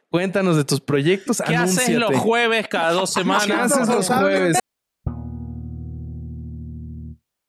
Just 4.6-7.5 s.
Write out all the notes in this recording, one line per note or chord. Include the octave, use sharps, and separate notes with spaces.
D#2 A#2 B3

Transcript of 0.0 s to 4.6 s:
Cuéntanos de tus proyectos. ¿Qué haces Anúnciate. los jueves cada dos ¿Qué semanas? haces los jueves?